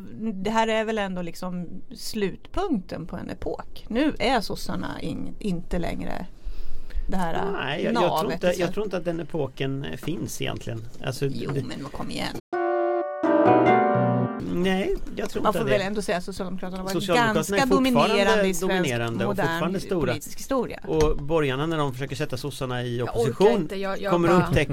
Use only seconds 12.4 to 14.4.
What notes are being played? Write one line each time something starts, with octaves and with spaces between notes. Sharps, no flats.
F4 F#4 D5
C3 G3 A3 D#4 E4
B2 B3 F5
A3 F#4 A#4 C5 D5 F5
B2 F#3